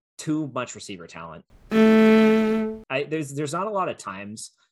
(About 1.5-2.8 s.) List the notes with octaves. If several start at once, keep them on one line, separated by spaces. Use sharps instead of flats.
A3